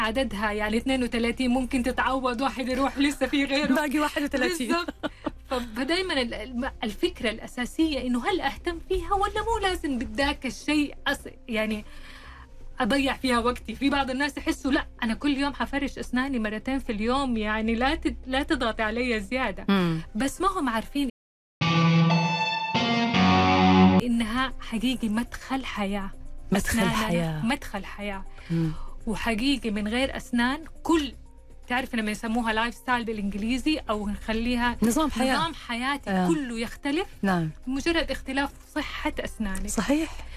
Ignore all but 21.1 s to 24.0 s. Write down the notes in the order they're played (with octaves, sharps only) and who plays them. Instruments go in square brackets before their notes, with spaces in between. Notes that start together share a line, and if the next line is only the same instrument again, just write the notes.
[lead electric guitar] E3
A5
A#3
F#2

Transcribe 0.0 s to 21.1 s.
عددها يعني 32 ممكن تتعوض واحد يروح لسه في غيره. باقي 31 بالضبط. فدائما الفكرة الأساسية إنه هل أهتم فيها ولا مو لازم بذاك الشيء. يعني أضيع فيها وقتي. في بعض الناس يحسوا لا أنا كل يوم حفرش أسناني مرتين في اليوم يعني لا تد... لا تضغط علي زيادة. مم. بس ما هم عارفين